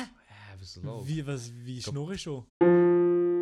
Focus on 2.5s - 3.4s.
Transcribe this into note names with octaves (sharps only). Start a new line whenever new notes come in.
F3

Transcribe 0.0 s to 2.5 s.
Hä, was ist los? Wie, was, wie glaub- schnurre ich schon?